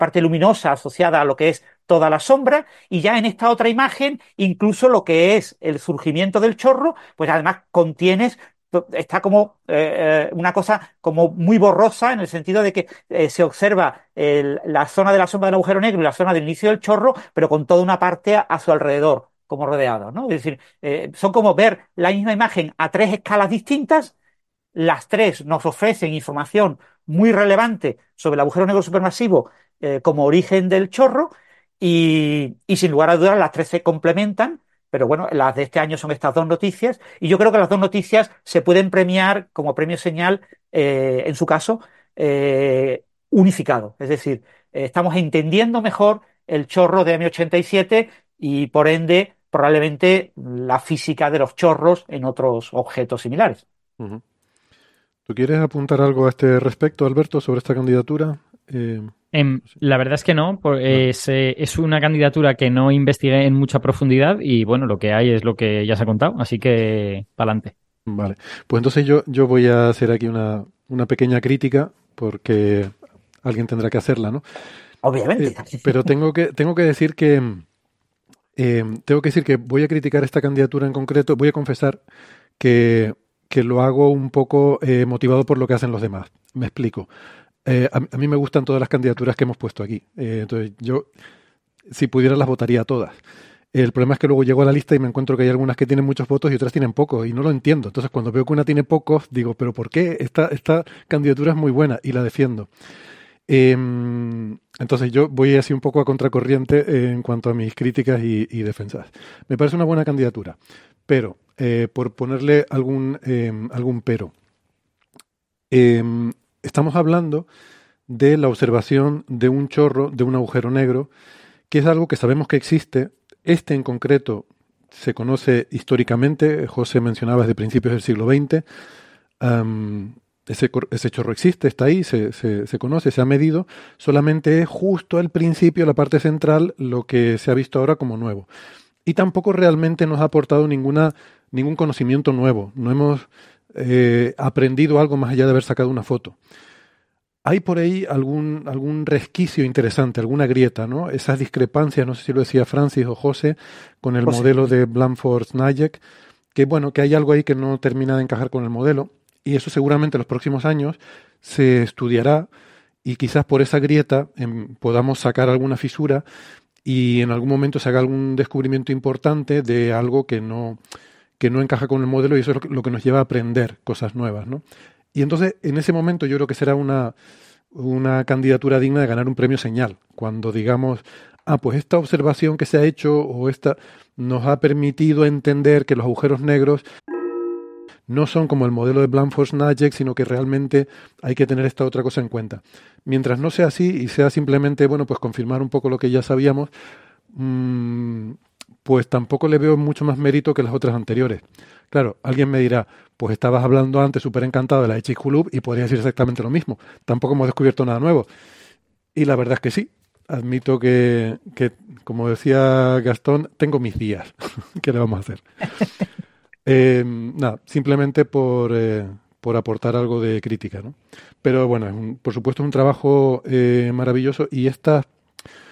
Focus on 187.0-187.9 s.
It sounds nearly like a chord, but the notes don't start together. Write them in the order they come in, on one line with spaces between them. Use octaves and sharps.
D4 F4 A#4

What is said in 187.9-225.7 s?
no son como el modelo de Blanford-Nayek, sino que realmente hay que tener esta otra cosa en cuenta. Mientras no sea así y sea simplemente, bueno, pues confirmar un poco lo que ya sabíamos, mmm, pues tampoco le veo mucho más mérito que las otras anteriores. Claro, alguien me dirá, pues estabas hablando antes súper encantado de la Chicxulub y podría decir exactamente lo mismo. Tampoco hemos descubierto nada nuevo. Y la verdad es que sí, admito que, que, como decía Gastón, tengo mis días. ¿Qué le vamos a hacer? eh, nada, simplemente por, eh, por, aportar algo de crítica, ¿no? Pero bueno, es un, por supuesto es un trabajo eh, maravilloso y esta,